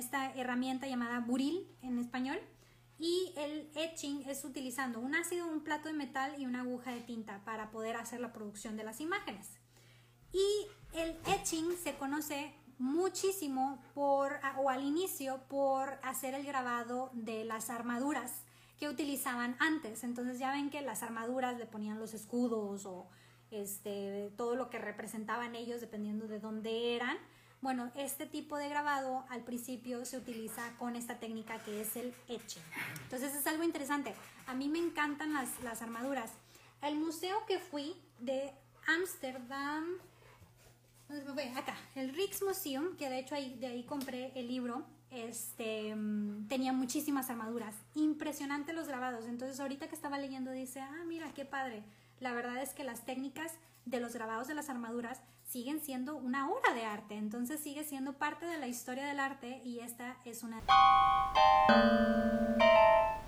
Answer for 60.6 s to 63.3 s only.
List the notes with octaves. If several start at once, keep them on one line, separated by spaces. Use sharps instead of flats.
G5 C6 C#6 D#6 F#6
D#5 G5 A5 C6
A3 A#3 D5 F#6 G6
D#5 E5 A#5 C6 D7
A5